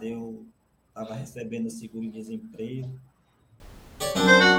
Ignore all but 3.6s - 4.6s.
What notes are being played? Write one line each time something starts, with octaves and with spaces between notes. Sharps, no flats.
G4 C#5 D5
F#2 C4 D4
C5
F#4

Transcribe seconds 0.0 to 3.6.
Eu estava recebendo seguro-desemprego,